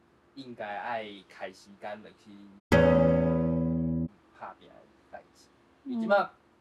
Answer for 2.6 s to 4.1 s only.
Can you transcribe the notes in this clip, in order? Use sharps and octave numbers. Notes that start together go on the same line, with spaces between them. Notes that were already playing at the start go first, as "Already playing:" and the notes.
E2 C#4